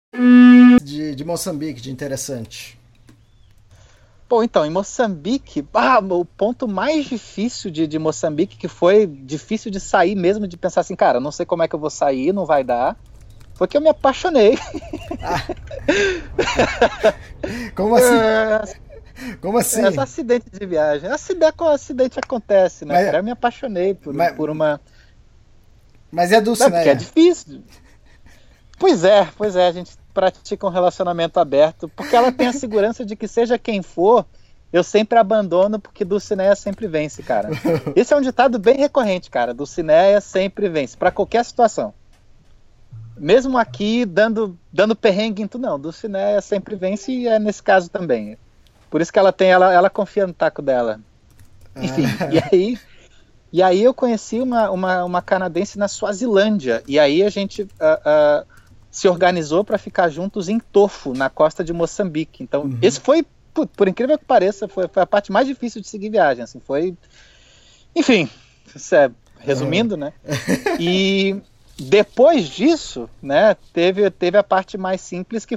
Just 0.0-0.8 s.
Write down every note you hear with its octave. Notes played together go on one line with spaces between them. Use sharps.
B3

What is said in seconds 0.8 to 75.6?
de, de Moçambique de interessante? Bom, então, em Moçambique, ah, o ponto mais difícil de, de Moçambique, que foi difícil de sair mesmo, de pensar assim, cara, não sei como é que eu vou sair, não vai dar, foi que eu me apaixonei. Ah. Como assim? É, Como assim? É, acidente de viagem. Acidente, acidente acontece, né? Mas, eu me apaixonei por, mas, por uma. Mas é doce, Não, né? Porque é difícil. Pois é, pois é, a gente pratica um relacionamento aberto, porque ela tem a segurança de que seja quem for, eu sempre abandono, porque Dulcineia sempre vence, cara. Esse é um ditado bem recorrente, cara. Dulcineia sempre vence, para qualquer situação mesmo aqui dando, dando perrengue em tudo, não. Dulcinea sempre vence e é nesse caso também. Por isso que ela tem, ela, ela confia no taco dela. Enfim, ah. e aí e aí eu conheci uma, uma, uma, canadense na Suazilândia. E aí a gente uh, uh, se organizou para ficar juntos em Tofo, na costa de Moçambique. Então, uhum. esse foi, por, por, incrível que pareça, foi, foi, a parte mais difícil de seguir viagem. Assim, foi. Enfim, é, resumindo, uhum. né? E depois disso, né, teve, teve a parte mais simples que